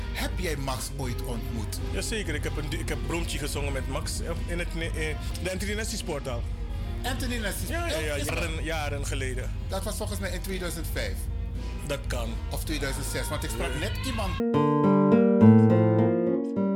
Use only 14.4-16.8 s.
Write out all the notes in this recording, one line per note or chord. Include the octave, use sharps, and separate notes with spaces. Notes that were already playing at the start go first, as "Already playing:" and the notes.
Already playing: A#3
D3
G3
A#3
A2
F3
A#3
C#4
G3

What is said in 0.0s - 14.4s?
Heb jij Max ooit ontmoet? Jazeker, ik heb, een, ik heb Bromtje gezongen met Max in, het, in de Anthony Nessie Sportaal. Anthony Nessie. Ja, ja, ja jaren, jaren geleden. Dat was volgens mij in 2005. Dat kan. Of 2006. Want ik sprak net iemand